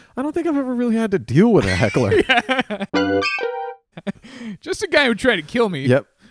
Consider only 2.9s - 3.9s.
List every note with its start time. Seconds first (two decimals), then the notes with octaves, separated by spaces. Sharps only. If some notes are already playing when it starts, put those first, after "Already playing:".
2.94 F#2 D4 G4 B4 F5 F#6
3.22 D6 G6 C#7 D#7 E7
3.39 A#4 B4 G5